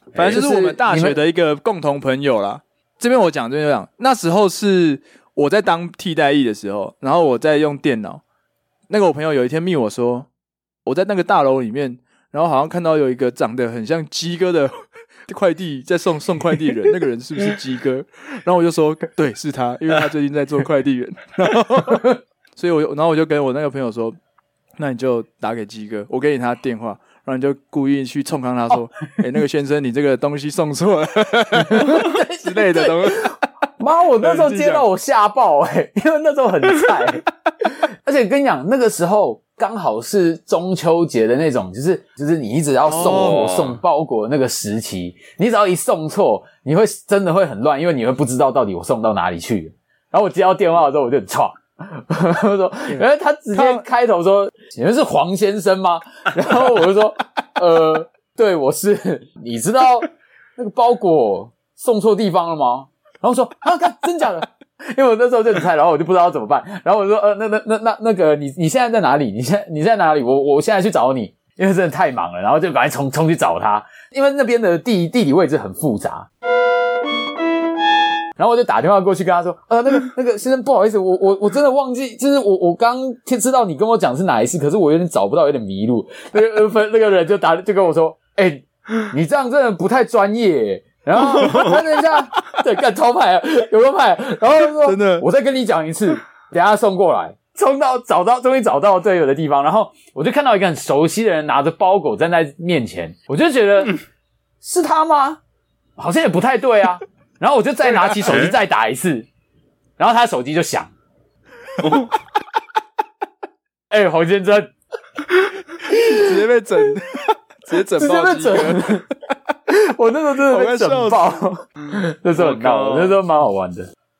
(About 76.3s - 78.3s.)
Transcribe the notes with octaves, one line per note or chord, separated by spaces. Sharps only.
B4 F5
D4 C#6
E4 E5
G#5 A5